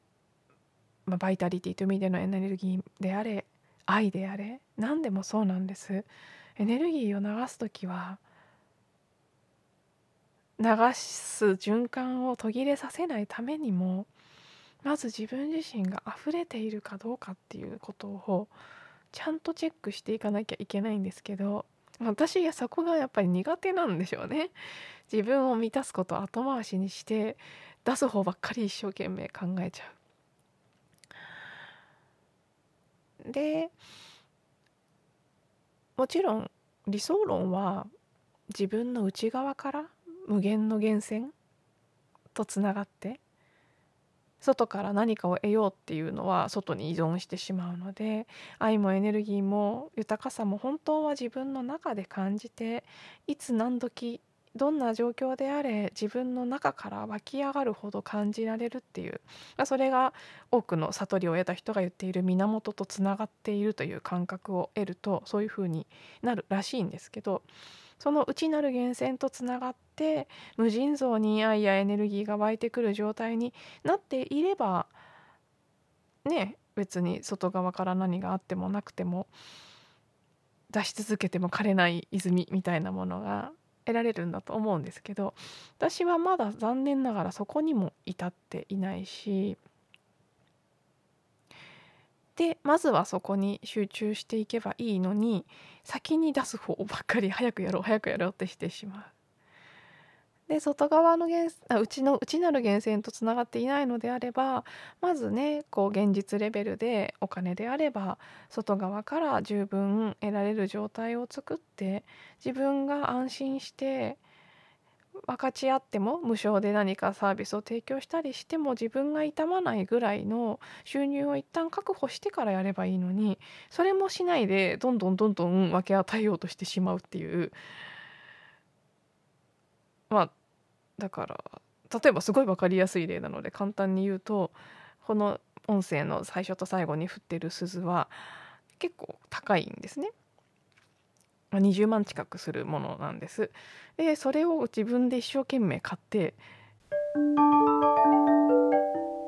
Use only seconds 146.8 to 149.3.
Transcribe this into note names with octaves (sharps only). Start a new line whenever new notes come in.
D5
D4
D4 A5 D6
A5 D6
A4
B5 E6
D5 A5 D6
E5 A5
D4
G5
D4 E5
B4
D5 G5
E4